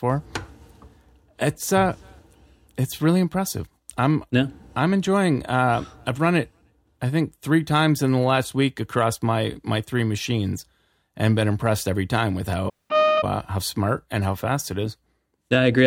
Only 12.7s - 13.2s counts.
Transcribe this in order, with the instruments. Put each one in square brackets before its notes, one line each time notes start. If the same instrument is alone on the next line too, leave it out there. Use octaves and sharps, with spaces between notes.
[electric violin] D#5